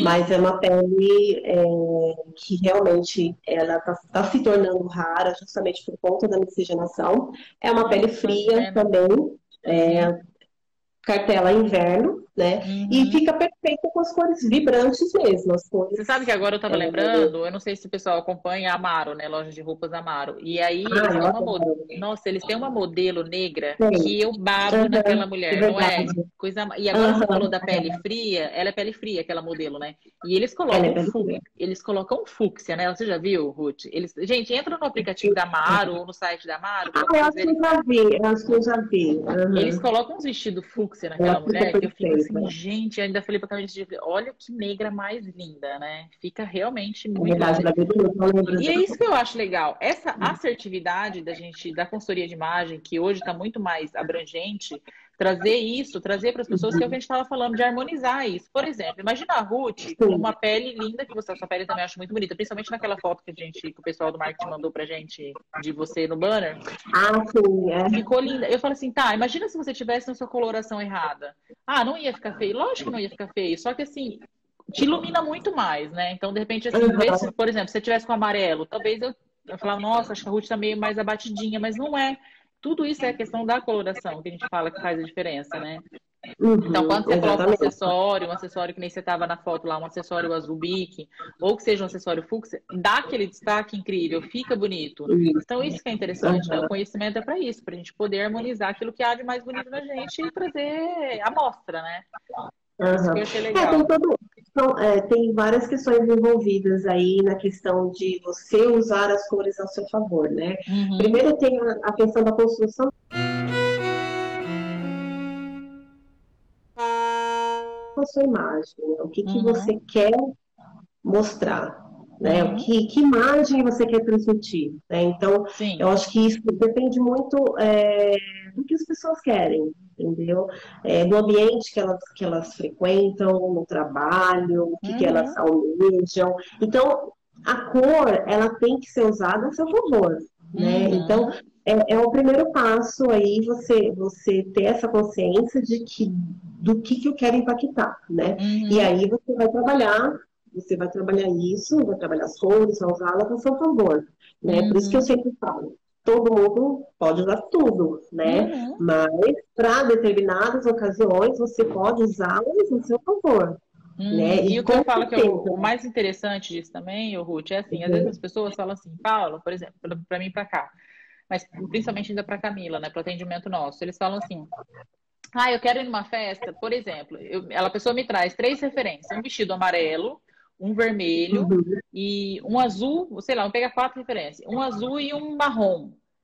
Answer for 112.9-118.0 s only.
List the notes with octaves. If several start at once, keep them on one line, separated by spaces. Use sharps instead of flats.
B2 F4
B4
E4 F#4
F3 E4
C#4
A#3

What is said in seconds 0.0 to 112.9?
Mas é uma pele é, que realmente ela está tá se tornando rara justamente por conta da miscigenação. É uma pele fria também. É, cartela inverno, né? Uhum. E fica perfeito com as cores vibrantes mesmo. As cores, Você sabe que agora eu tava é, lembrando, eu não sei se o pessoal acompanha a Amaro, né? Loja de roupas Amaro. E aí, ah, eles uma modelo, nossa, eles têm uma modelo negra Sim. que eu babo uhum. naquela mulher, é não é? Coisa... E agora uhum. você falou da pele fria, ela é pele fria, aquela modelo, né? E eles colocam é fúcsia, eles colocam fúcsia, né? Você já viu, Ruth? Eles... Gente, entra no aplicativo da Amaro ou no site da Amaro. Ah, eu acho que eu já vi, eu acho que eu já vi. Eles colocam uns vestidos fúcsia naquela mulher que eu fico assim, gente, ainda falei pra Camila, olha que negra mais linda, né? Fica realmente muito. Verdade, e é isso que eu acho legal. Essa assertividade da gente, da consultoria de imagem, que hoje está muito mais abrangente, trazer isso, trazer para as pessoas que é o que a gente estava falando, de harmonizar isso. Por exemplo, imagina a Ruth com uma pele linda, que você, a sua pele também acha muito bonita, principalmente naquela foto que a gente, que o pessoal do marketing mandou pra gente de você no banner. Ah, sim, é. Ficou linda. Eu falo assim, tá, imagina se você tivesse na sua coloração errada. Ah, não ia ficar feio. Lógico que não ia ficar feio. Só que assim, te ilumina muito mais, né? Então, de repente, assim, uhum. se, por exemplo, se você tivesse com amarelo, talvez eu, eu falava, nossa, acho que a Ruth tá meio mais abatidinha, mas não é. Tudo isso é a questão da coloração que a gente fala que faz a diferença, né? Uhum, então, quando você exatamente. coloca um acessório, um acessório que nem você tava na foto lá, um acessório azul bique, ou que seja um acessório fúcsia, dá aquele destaque incrível, fica bonito. Então, isso que é interessante, uhum. né? O conhecimento é para isso, para a gente poder harmonizar aquilo que há de mais bonito na gente e trazer a mostra, né? Uhum. que eu achei legal. É, tem, todo, então, é, tem várias questões envolvidas aí na questão de você usar as cores a seu favor, né? Uhum. Primeiro tem a, a, questão da construção